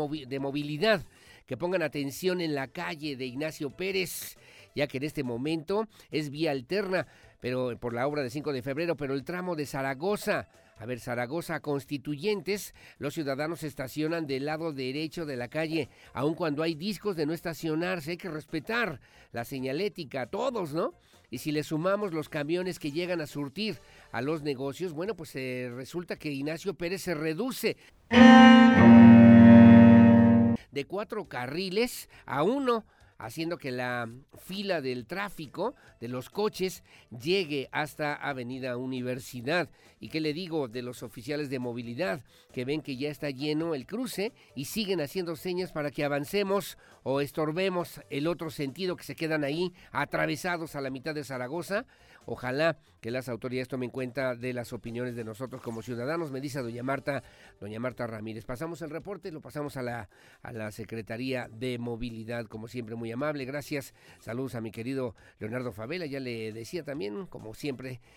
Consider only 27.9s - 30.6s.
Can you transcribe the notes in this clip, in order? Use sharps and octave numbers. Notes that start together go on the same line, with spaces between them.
A#3 C4
G2 A#2